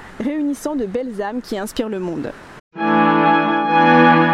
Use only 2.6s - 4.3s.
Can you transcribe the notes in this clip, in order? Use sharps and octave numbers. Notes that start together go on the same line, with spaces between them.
E3 A3 D4 G#5
G#5
E3 B3 D4 G#5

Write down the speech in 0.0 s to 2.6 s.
réunissant de belles âmes qui inspirent le monde.